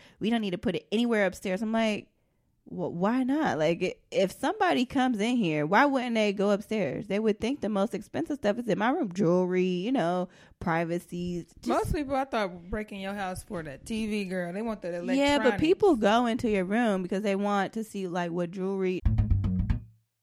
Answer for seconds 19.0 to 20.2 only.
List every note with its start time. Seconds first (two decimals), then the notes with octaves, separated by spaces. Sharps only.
19.05 A2
19.18 G#2
19.30 G2
19.44 F#2
19.59 G#2
19.70 B2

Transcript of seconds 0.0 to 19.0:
we don't need to put it anywhere upstairs i'm like well, why not like if somebody comes in here why wouldn't they go upstairs they would think the most expensive stuff is in my room jewelry you know privacy just- Most people, I thought breaking your house for the TV girl. They want the electronics. yeah, but people go into your room because they want to see like what jewelry.